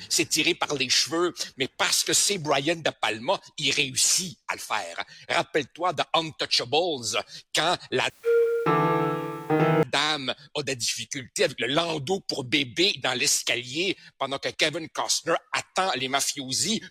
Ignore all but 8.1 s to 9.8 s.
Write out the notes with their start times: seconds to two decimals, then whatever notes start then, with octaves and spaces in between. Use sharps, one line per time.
8.25 A#4
8.66 D3 E3
9.49 D#3 A#4
9.60 E3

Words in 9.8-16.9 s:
dame a des difficultés avec le landau pour bébé dans l'escalier pendant que Kevin Costner attend les mafiosi.